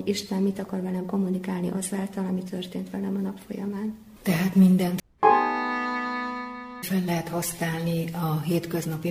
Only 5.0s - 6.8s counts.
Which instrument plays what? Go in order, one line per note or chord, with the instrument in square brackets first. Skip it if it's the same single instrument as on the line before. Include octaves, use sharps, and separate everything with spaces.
[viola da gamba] A3 B3 [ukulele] D#4 G4 A4 [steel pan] G#5 [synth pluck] C6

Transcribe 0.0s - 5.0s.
Isten mit akar velem kommunikálni azáltal, ami történt velem a nap folyamán. Tehát mindent